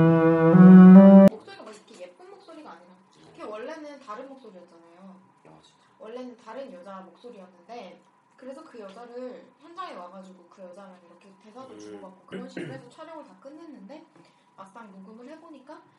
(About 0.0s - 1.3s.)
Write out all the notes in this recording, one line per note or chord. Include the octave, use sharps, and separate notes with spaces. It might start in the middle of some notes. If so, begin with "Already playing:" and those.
Already playing: E3
F#3
G3